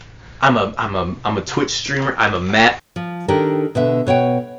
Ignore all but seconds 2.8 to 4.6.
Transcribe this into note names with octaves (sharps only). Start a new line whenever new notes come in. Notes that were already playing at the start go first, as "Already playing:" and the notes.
F3
D#3 D4 G4 A4 A#4
B2 D3 E5
B2 C#5 F#5 G5